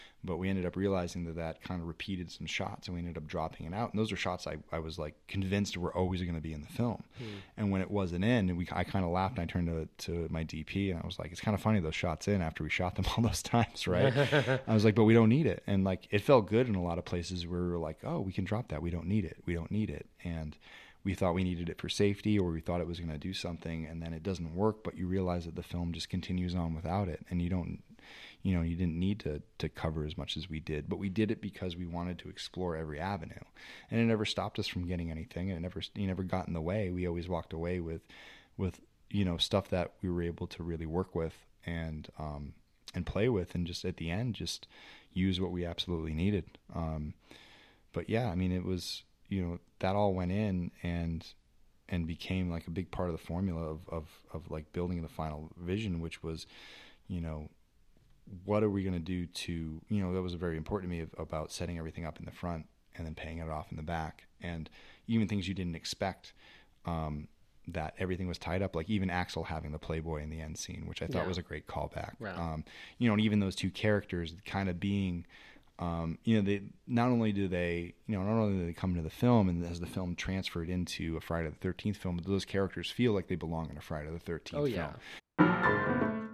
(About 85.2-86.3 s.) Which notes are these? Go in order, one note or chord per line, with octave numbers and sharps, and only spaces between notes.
A#1 A#2 F3 F#3 F6
F#1 G#2 C6 A6
F#1 B3
A3